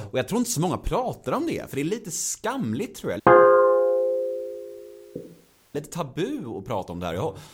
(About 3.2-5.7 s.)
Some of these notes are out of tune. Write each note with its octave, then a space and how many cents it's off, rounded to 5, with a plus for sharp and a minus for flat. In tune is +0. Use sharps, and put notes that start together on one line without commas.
F4 +10 G#4 -25 C5 -15